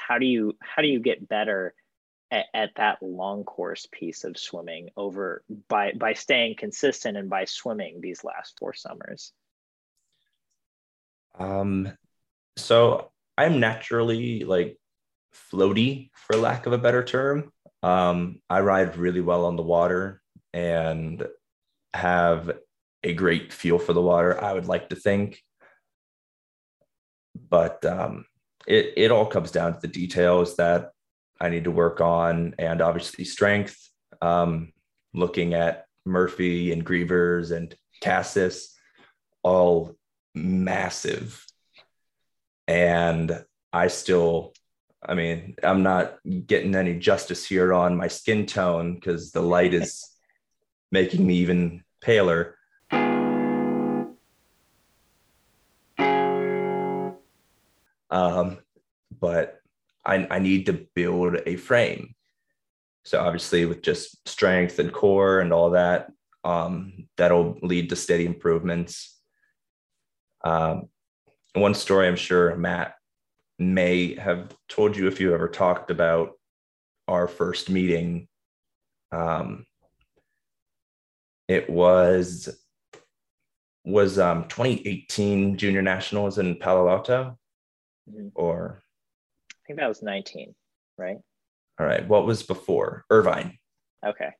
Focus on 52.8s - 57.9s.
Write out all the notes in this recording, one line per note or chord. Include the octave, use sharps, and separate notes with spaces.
D#3 G#3 B3 F4 G#4
C#3 F#3 C#4 G#4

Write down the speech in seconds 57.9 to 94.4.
Um, but I, I need to build a frame. So obviously, with just strength and core and all that, um, that'll lead to steady improvements. Um, one story I'm sure Matt may have told you if you ever talked about our first meeting. Um, it was was um, 2018 Junior Nationals in Palo Alto, mm-hmm. or I think that was 19, right? All right. What was before Irvine? Okay.